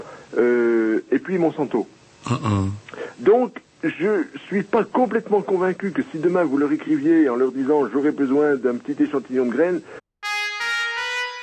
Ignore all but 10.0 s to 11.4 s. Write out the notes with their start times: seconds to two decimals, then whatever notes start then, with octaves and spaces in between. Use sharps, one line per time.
10.23 G#4
10.60 A#4
10.97 B4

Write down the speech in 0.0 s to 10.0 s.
euh, et puis Monsanto. Donc, je suis pas complètement convaincu que si demain vous leur écriviez en leur disant j'aurais besoin d'un petit échantillon de graines,